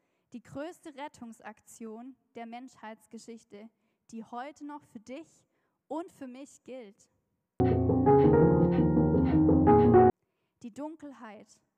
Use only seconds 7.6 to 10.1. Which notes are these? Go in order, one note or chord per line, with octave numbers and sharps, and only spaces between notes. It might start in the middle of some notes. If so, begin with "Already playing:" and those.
Already playing: A#1 F2 F#4
F2
F2
C#3 G#4
D#2
A#4
F3
F3
D#2
D#2
F2
D#3
F2
A#2 G#4
A#2
F#4